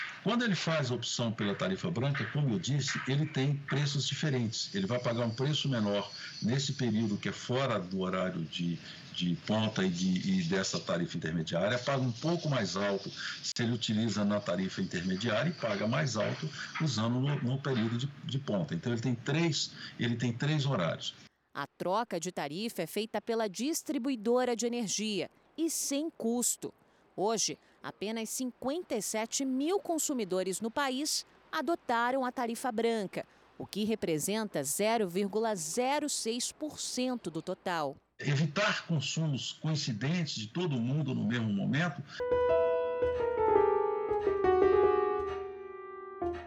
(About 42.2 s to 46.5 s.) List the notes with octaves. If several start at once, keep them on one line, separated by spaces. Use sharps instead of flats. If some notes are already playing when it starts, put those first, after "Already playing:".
Already playing: B4
B4
E5
B4
A#4
A4
G#4
G4
G#4
G4
F#4
G4
G#4
G4
F4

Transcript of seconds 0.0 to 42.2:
Quando ele faz a opção pela tarifa branca, como eu disse, ele tem preços diferentes. Ele vai pagar um preço menor nesse período que é fora do horário de, de ponta e, de, e dessa tarifa intermediária, paga um pouco mais alto se ele utiliza na tarifa intermediária e paga mais alto usando no, no período de, de ponta. Então ele tem três, ele tem três horários. A troca de tarifa é feita pela distribuidora de energia e sem custo. Hoje, apenas 57 mil consumidores no país adotaram a tarifa branca, o que representa 0,06% do total. Evitar consumos coincidentes de todo mundo no mesmo momento